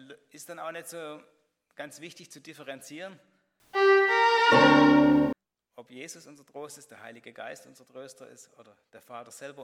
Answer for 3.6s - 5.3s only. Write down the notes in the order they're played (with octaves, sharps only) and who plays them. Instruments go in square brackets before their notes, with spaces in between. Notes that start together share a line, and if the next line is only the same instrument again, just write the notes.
[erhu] G4
A#4
[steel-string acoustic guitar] D2 C4 C#5 [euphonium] D4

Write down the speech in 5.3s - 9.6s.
ob Jesus unser Trost ist, der Heilige Geist unser Tröster ist oder der Vater selber